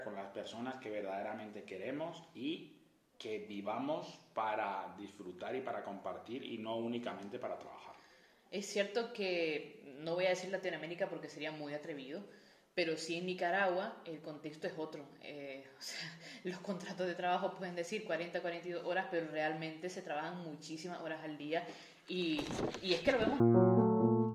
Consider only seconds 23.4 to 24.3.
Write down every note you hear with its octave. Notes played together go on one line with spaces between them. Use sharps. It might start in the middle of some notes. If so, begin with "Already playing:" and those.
Already playing: A#2
F#3
A3
A#2